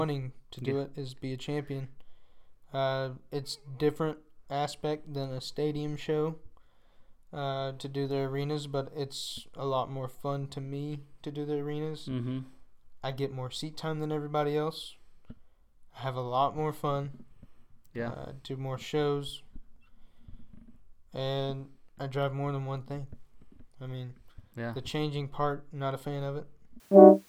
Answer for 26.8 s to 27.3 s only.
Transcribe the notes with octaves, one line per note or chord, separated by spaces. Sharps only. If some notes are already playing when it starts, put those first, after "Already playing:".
G3 D#4 F#4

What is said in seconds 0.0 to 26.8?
wanting to do Yeah. it is be a champion. Uh, it's different aspect than a stadium show uh, to do the arenas, but it's a lot more fun to me to do the arenas. Mm-hmm. I get more seat time than everybody else. I have a lot more fun. Yeah. Uh, do more shows, and I drive more than one thing. I mean, yeah. the changing part, not a fan of it,